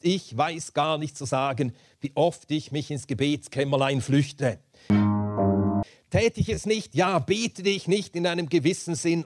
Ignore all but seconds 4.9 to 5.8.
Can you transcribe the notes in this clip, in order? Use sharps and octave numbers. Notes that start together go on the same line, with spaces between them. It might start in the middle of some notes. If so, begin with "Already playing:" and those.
Already playing: G#2
G2